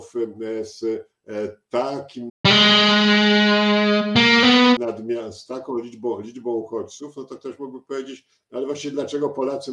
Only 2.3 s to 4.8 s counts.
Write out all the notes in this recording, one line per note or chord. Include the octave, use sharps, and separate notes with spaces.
G3
G#3
A#3
B3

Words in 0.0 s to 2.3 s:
w, z e, takim